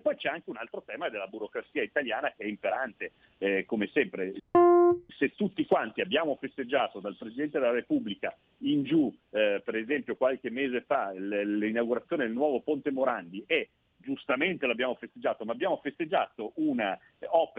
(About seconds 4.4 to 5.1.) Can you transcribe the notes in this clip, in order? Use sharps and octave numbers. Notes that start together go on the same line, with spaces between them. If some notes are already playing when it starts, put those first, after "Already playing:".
F4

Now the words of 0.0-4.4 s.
Poi c'è anche un altro tema della burocrazia italiana che è imperante, eh, come sempre.